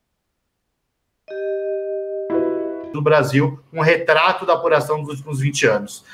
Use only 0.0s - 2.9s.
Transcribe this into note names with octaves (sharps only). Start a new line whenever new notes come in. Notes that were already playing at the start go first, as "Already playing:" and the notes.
G4 D#5
E4 F#4 B4